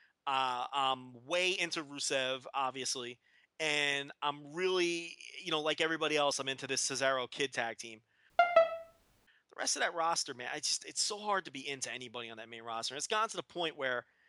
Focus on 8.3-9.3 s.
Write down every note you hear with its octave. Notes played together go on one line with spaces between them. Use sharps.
F5
E5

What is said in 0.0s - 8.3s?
Uh, I'm way into Rusev, obviously, and I'm really, you know, like everybody else, I'm into this Cesaro Kidd tag team.